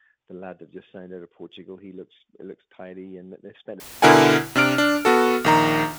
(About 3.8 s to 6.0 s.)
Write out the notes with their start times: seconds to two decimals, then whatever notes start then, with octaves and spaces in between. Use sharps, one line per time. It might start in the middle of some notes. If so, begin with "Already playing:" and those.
4.02 B2 D3 E4 A#4 F#5 G#5
4.56 C3 D4 F6 D7
4.78 D4
5.05 B3 F#4 A4
5.44 A#1 D#3 A#5